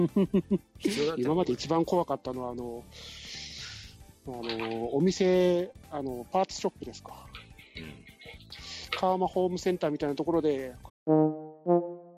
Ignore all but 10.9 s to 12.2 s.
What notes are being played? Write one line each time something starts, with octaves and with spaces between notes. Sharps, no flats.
D#3
F3